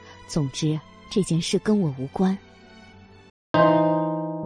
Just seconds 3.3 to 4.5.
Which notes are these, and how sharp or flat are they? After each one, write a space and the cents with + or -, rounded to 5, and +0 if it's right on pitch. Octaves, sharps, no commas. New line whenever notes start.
E3 +0 D#4 +0 C5 +0